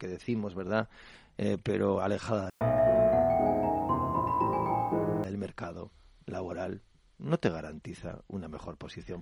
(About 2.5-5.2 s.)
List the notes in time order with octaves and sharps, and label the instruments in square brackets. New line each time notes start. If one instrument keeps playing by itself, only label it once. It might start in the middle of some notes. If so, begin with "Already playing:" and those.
[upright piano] B1 [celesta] E5
[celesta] E5
[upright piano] A#2 F#3 A3
[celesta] E5
[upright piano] E2 [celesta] F#5
[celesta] G5
[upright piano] B2 G#3 C4 D#4
[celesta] G#5
[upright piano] F#1 [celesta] A#5
[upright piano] E2 C3 E3 [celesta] C6
[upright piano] A#1 [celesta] B5
[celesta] B5
[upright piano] A2 E3 G3 C4 [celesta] A#5
[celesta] G#5
[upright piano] A#1 [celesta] G5
[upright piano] G#2 E3 G#3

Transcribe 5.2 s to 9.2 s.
del mercado laboral, no te garantiza una mejor posición.